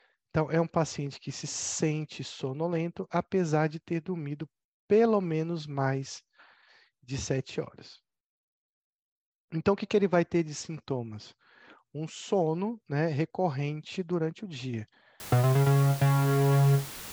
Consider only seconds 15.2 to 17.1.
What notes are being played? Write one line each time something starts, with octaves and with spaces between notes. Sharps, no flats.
B2
C3
C#3
C#3
C#3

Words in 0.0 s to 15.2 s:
Então, é um paciente que se sente sonolento, apesar de ter dormido pelo menos mais de sete horas. Então, o que, que ele vai ter de sintomas? Um sono né, recorrente durante o dia.